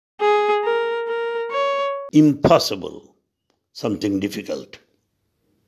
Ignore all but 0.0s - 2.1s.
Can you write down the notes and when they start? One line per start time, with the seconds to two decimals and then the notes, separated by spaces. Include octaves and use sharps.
0.21 G#4
0.64 A#4
1.08 A#4
1.51 C#5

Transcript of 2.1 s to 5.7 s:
impossible, something difficult.